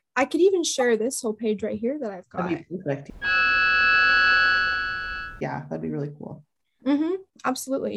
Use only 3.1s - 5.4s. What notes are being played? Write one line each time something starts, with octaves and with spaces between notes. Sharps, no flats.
E6 F#6 G#6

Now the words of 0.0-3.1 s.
i could even share this whole page right here that i've got that'd be perfect